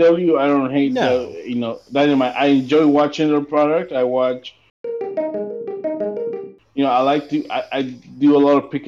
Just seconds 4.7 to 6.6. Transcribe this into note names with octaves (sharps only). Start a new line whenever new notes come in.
A#4
G4
D#4
G#3
A#4
G4
D#4
G#3
A#4
G4